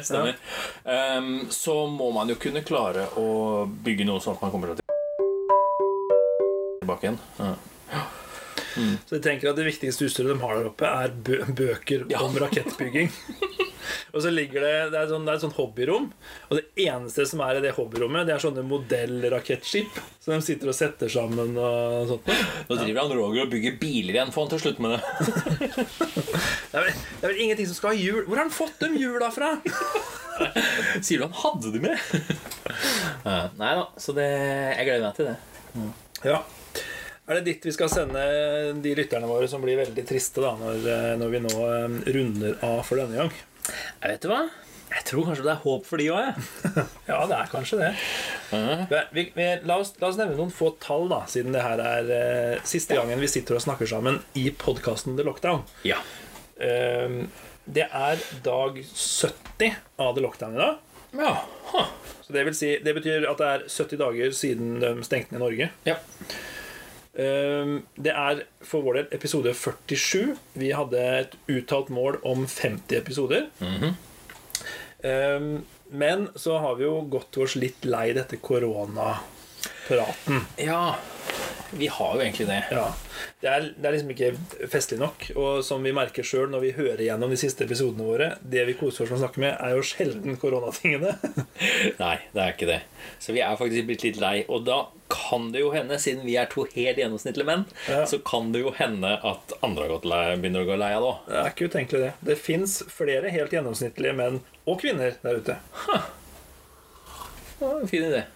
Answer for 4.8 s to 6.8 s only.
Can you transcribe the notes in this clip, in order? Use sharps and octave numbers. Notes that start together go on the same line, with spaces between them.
D5
G4
D5 B5
G4
B4 D5
G4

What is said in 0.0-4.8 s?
Ja. stemmer Ehm, Så må man jo kunne klare å bygge noe sånn at man kommer seg